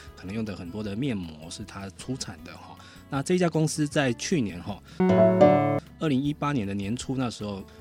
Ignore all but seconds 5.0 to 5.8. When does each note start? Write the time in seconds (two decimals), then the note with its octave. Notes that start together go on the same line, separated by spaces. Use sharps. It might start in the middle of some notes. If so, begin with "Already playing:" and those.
Already playing: F#3
5.09 A2
5.18 E5
5.41 D3 D5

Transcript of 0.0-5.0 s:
可能用的很多的面膜是它出产的哈。那这家公司在去年哈，